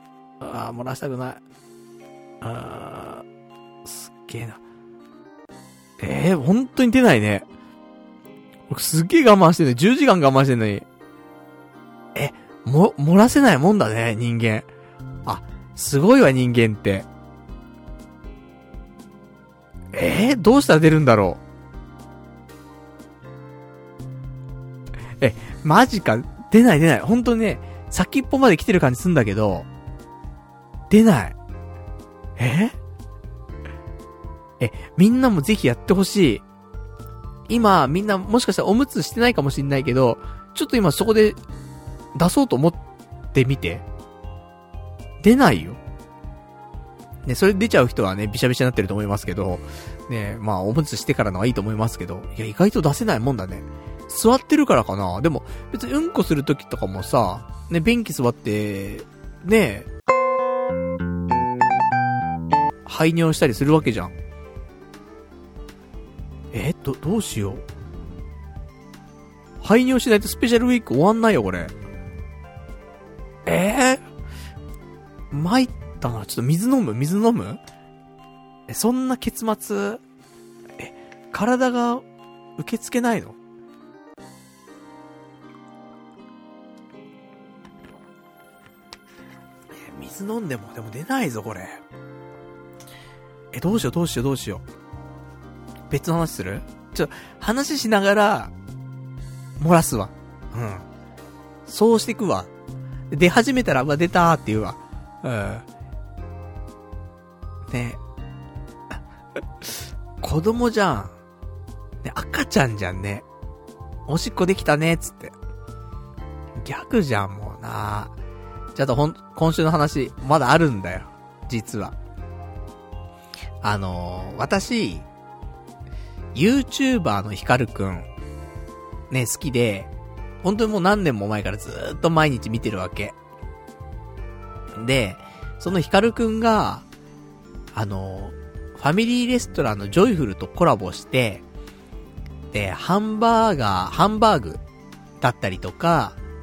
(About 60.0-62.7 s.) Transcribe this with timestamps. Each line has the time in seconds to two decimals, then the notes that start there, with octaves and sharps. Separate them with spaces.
60.08 B3 C5
60.39 B3
60.70 F2
61.00 F2
61.31 B2 A5
61.61 C2 A5
61.70 G5
61.80 A5
61.92 B2 G5
62.22 E2
62.52 D3 A5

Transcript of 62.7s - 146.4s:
排尿したりするわけじゃん。え、ど、どうしよう。排尿しないとスペシャルウィーク終わんないよ、これ。えー、参ったな。ちょっと水飲む？水飲む、そんな結末、え、体が受け付けないの？え、水飲んでも、でも出ないぞ、これ。え、どうしよう、どうしよう、どうしよう。別の話する？ちょ、話しながら、漏らすわ。うん。そうしていくわ。出始めたら、うわ、出たーって言うわ。うん。ね子供じゃん。ね、赤ちゃんじゃんね。おしっこできたね、つって。ギャグじゃん、もうなちょっとほん、今週の話、まだあるんだよ。実は。あのー、私、YouTuber のヒカルくん、ね、好きで、本当にもう何年も前からずーっと毎日見てるわけ。で、そのヒカルくんが、あの、ファミリーレストランのジョイフルとコラボして、で、ハンバーガー、ハンバーグだったりとか、